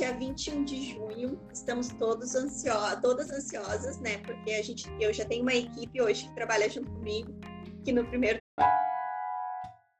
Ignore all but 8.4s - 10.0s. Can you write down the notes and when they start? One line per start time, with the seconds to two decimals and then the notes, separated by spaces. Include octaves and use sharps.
8.58 F5 F#5 G#5 B5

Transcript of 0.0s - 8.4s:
dia 21 de junho. Estamos todos ansiosos, todas ansiosas, né? Porque a gente, eu já tenho uma equipe hoje que trabalha junto comigo, que no primeiro